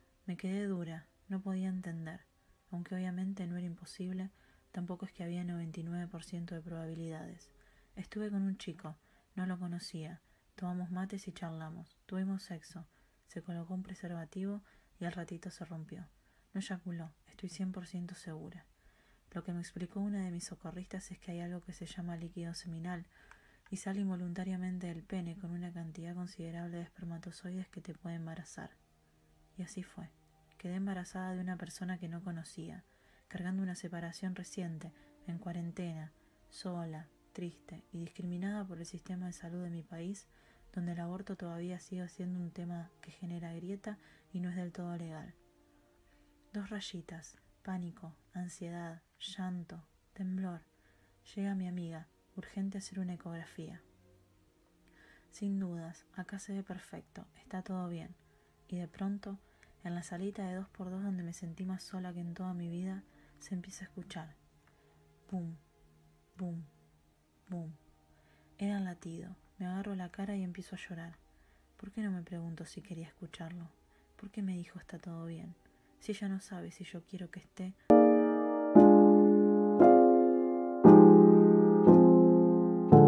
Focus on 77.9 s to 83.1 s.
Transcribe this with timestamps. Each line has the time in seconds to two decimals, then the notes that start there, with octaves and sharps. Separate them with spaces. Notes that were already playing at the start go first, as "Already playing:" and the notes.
Already playing: A#3 D#4 G#4 D5 F5
78.75 G#3 D4 F4
79.79 C4 F4 G#4 D5 F5
80.84 F3 G#3 D#4 G4
81.87 F3 G#3 C4
82.92 D3 F3 G#3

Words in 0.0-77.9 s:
Me quedé dura, no podía entender. Aunque obviamente no era imposible, tampoco es que había 99% de probabilidades. Estuve con un chico, no lo conocía, tomamos mates y charlamos, tuvimos sexo, se colocó un preservativo y al ratito se rompió. No eyaculó, estoy 100% segura. Lo que me explicó una de mis socorristas es que hay algo que se llama líquido seminal y sale involuntariamente del pene con una cantidad considerable de espermatozoides que te puede embarazar. Y así fue. Quedé embarazada de una persona que no conocía, cargando una separación reciente, en cuarentena, sola, triste y discriminada por el sistema de salud de mi país, donde el aborto todavía sigue siendo un tema que genera grieta y no es del todo legal. Dos rayitas, pánico, ansiedad, llanto, temblor. Llega mi amiga, urgente hacer una ecografía. Sin dudas, acá se ve perfecto, está todo bien. Y de pronto, en la salita de dos por dos donde me sentí más sola que en toda mi vida, se empieza a escuchar. Boom, boom, boom. Era el latido. Me agarro la cara y empiezo a llorar. ¿Por qué no me pregunto si quería escucharlo? ¿Por qué me dijo está todo bien? Si ella no sabe si yo quiero que esté